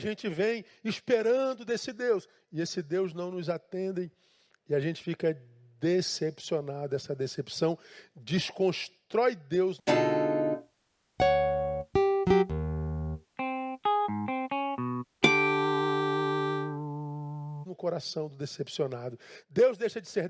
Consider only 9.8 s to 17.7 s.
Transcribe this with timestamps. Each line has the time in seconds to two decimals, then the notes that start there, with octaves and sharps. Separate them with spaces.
9.87 B2 D3 G#3 D#4 F4 A4
11.20 D2 C#5 F#5
11.95 G4
12.27 F#3 G4
12.50 D#2
13.39 C4
13.85 G#4
14.08 G#2
14.28 C4
14.51 C#4
14.78 B2
15.24 D3 G4 D6